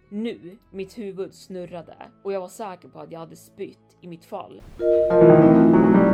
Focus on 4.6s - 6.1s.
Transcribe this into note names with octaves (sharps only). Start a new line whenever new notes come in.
F4 A#4 D#5
F3 F4 A#4 D#5
E3
D#3
E3 A3 C4 D#4
F#3 A3 C4 D#4
F#3
G3